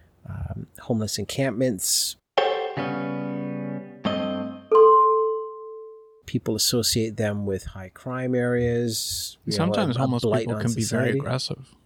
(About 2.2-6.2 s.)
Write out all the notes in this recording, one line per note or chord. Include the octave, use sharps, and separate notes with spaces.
G4 A4 C5 C#5 F#5 G5
C#3 G3 B3 C#4
G2 A3 C4 D#5
A4 C6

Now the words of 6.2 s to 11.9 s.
People associate them with high crime areas. know, Sometimes a- a homeless people can be very aggressive.